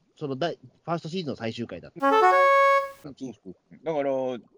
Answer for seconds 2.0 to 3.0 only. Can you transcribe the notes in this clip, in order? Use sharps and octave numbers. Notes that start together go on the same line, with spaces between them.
C#4
A4
F#4
C#5